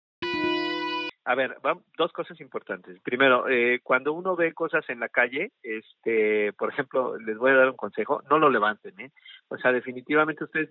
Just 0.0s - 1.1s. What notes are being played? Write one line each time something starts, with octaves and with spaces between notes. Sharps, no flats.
F4 B4
D#4
F4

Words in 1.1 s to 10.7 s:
a ver, dos cosas importantes. Primero, eh, cuando uno ve cosas en la calle, este, por ejemplo, les voy a dar un consejo, no lo levanten, ¿eh? O sea, definitivamente ustedes